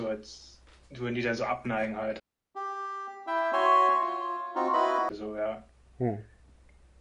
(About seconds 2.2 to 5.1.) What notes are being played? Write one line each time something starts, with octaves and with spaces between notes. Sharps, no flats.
G4
E4 E5 G5
F#4 C#5 E5 G#5 C6
F4
C4 D#4 F4 F#4
E4 F#4 B4 D#5 B5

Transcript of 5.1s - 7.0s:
Also ja. Hm.